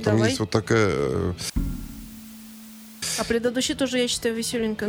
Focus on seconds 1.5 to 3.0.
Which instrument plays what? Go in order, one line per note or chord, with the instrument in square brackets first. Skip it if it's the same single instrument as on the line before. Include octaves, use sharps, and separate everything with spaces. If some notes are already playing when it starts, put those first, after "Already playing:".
[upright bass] A3 C#4